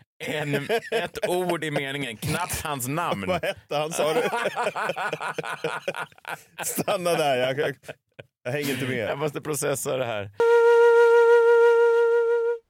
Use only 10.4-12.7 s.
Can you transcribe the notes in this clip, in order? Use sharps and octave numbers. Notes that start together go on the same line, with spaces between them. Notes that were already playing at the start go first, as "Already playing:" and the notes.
Already playing: A#4